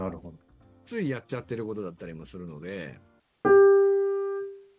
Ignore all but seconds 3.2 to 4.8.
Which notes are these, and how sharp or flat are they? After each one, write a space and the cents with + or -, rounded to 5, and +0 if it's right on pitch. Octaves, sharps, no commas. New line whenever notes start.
G4 +15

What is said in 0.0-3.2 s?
なるほど。ついやっちゃってることだったりもするので、